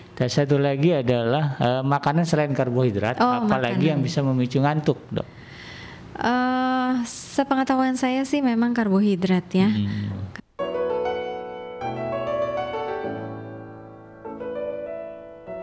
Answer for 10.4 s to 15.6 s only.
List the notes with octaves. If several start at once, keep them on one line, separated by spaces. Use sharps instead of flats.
F#3 B3 E4 C#5
B4
A4
F#5
B2 A3 E4 G5
E5
C#5
D5
D5
F#5
A4
G4
A2 E3 G3 C#4
E3 A3 C#4 E4 A4
B4
D5
D5
E5
F#3 E4 E5